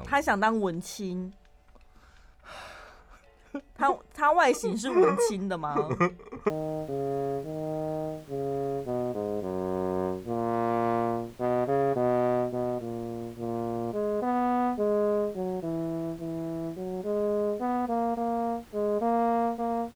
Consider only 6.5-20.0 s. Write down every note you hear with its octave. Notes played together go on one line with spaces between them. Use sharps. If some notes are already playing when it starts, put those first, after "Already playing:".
Already playing: D#3
C#3
D#3
C#3
B2
G#2
F#2
A#2
B2
C#3
B2
B2
A#2
A#2
G#3
B3
G#3
F#3
E3
E3
F#3
G#3
B3
A#3
A#3
G#3
A#3
A#3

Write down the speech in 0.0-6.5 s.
他想当文青，他他外形是文青的吗？